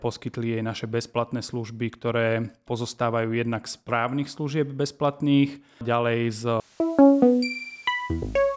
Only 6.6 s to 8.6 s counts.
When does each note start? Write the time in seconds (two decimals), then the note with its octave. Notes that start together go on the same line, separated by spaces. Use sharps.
6.80 E4
6.99 C#4
7.22 B3
7.42 D7
7.87 B5
8.10 E2
8.22 G#1
8.35 C#5